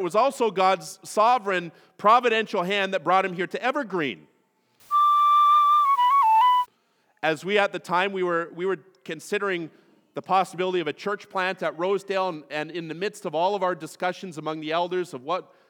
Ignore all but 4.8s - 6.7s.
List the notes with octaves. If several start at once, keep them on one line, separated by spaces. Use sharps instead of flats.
D6
C#6
B5
C#6
A5
B5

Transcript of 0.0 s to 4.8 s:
It was also God's sovereign, providential hand that brought him here to Evergreen.